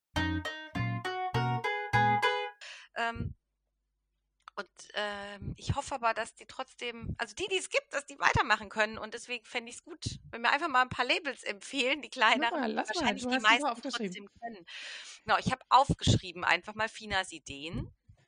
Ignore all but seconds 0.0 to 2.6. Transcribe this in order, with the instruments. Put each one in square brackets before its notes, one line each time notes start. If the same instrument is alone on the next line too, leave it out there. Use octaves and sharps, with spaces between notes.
[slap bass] F2 F3 G#3 C#4 [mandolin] D#4
[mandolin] D#4
[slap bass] A#2 F#3 C#4 [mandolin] F4
[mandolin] F#4
[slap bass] B2 A#3 C#4 [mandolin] F#4 A#4
[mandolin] G#4 B4
[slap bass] A#2 G#3 B3 [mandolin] G#4 B4
[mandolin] G#4 B4